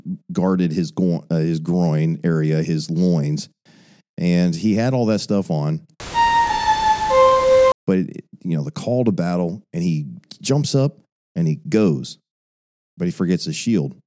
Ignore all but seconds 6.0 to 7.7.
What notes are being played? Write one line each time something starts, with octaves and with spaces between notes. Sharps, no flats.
A#5
A5
C5
C5